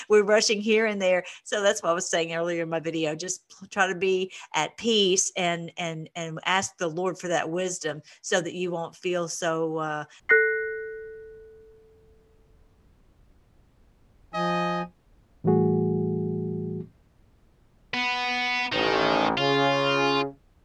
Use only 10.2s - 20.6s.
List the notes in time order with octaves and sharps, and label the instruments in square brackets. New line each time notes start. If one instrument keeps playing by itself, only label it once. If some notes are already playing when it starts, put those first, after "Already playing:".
[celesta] A4 F#6 A#6 C7
[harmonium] F3 G#5 [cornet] D#5
[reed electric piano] A2 E3 G3 A3 F#4 G#4
[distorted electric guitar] B3
[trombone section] A1 [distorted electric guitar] D#3
[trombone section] C#3 [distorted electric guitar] F4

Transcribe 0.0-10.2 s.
We're rushing here and there. So that's what I was saying earlier in my video. Just try to be at peace and and and ask the Lord for that wisdom so that you won't feel so uh,